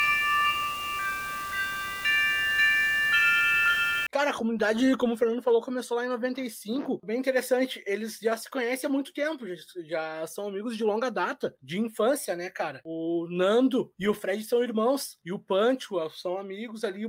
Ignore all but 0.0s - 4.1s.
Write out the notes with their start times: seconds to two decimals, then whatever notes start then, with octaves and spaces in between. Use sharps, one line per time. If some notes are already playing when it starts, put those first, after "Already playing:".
Already playing: D6 A6 D7 F7
0.45 D6 A6 D7 F7
0.99 G6 B6 F7
1.52 G6 B6 F7
2.05 A6 D7 F7
2.59 A6 D7 F7
3.12 F6 A6 E7 G7
3.66 F6 A6 E7 G7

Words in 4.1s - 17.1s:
Cara, a comunidade, como o Fernando falou, começou lá em 95. Bem interessante, eles já se conhecem há muito tempo, já, já são amigos de longa data, de infância, né, cara? O Nando e o Fred são irmãos, e o Pancho são amigos ali, e o